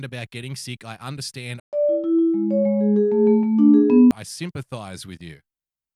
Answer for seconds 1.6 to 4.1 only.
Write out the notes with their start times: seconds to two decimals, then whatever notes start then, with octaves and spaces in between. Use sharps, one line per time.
1.73 D5
1.89 E4
2.04 E4
2.19 E4
2.34 G#3
2.51 C#5
2.65 G#3
2.81 G#4
2.96 G#4
3.12 A3
3.27 A3
3.43 A3
3.58 D4
3.74 G#4
3.90 B3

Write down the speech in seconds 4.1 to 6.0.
I sympathize with you.